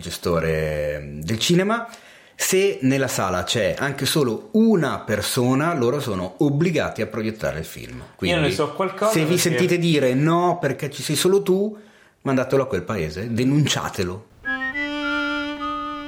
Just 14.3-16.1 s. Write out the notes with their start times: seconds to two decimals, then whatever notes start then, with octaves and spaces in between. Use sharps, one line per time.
14.45 C4 G#6
14.61 A#6
14.74 D4 B6
15.02 F6
15.60 D4 D#6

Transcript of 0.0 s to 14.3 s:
gestore del cinema. Se nella sala c'è anche solo una persona, loro sono obbligati a proiettare il film. Quindi, ne so qualcosa Se vi perché- sentite dire no perché ci sei solo tu, mandatelo a quel paese, denunciatelo.